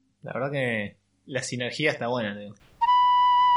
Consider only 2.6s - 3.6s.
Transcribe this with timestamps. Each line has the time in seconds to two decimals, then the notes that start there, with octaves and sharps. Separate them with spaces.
2.82 A#5
2.87 B5